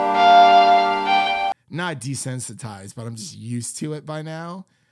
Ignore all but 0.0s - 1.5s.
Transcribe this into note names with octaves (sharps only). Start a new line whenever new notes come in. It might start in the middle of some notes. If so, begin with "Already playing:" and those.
Already playing: G3 A#3 D4 G4
F5
G5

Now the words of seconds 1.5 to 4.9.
not desensitized, but I'm just used to it by now.